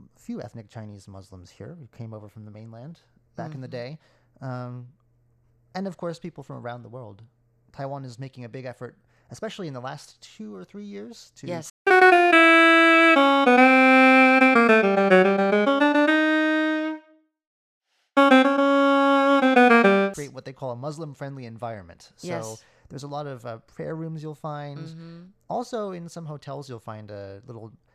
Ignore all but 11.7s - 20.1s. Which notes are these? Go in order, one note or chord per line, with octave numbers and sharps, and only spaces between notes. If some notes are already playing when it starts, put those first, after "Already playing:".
G4
F#4
F#4
F4
E4
C#4
B3
C4
C4
A#3
A3
G3
G3
F#3
G3
G3
G#3
C#4
D4
D4
D#4
C#4
C4
C#4
C#4
C4
B3
A#3
G3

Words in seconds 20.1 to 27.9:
create what they call a Muslim-friendly environment. So Yes. there's a lot of uh, prayer rooms you'll find. Also, in some hotels, you'll find a little